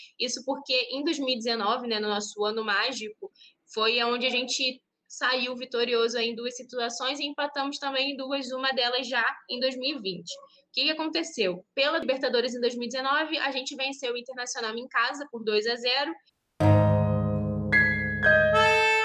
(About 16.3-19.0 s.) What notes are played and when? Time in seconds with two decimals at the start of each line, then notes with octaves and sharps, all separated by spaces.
16.60 D2 G#2 D#3 D#5 A#5
17.72 G#6 B6 C7
18.23 D#5 G6 G#6
18.54 A4